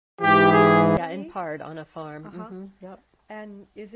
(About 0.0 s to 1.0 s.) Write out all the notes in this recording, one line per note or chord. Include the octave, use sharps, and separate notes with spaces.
G#2 E3 G4
G#4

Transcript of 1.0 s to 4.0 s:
Yeah, in part on a farm. Uh-huh. hmm Yep. And is